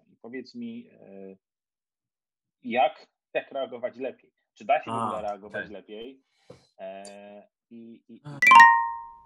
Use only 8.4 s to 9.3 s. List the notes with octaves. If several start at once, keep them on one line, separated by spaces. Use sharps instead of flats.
A#5 C6 A#6 B6 D7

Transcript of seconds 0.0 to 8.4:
I powiedz mi, e, jak, jak reagować lepiej? Czy da się w ogóle reagować tak. lepiej? I, i,